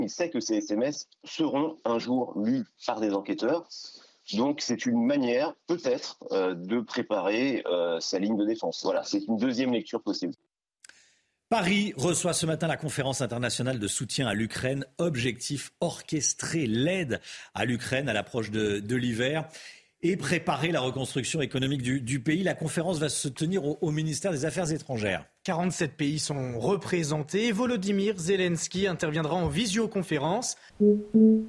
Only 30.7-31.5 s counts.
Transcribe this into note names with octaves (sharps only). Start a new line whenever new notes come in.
G#3
A3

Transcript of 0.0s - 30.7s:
Il sait que ces SMS seront un jour lus par des enquêteurs. Donc c'est une manière, peut-être, euh, de préparer euh, sa ligne de défense. Voilà, c'est une deuxième lecture possible. Paris reçoit ce matin la conférence internationale de soutien à l'Ukraine. Objectif orchestrer l'aide à l'Ukraine à l'approche de l'hiver et préparer la reconstruction économique du, pays. La conférence va se tenir au, au ministère des Affaires étrangères. 47 pays sont représentés. Volodymyr Zelensky interviendra en visioconférence.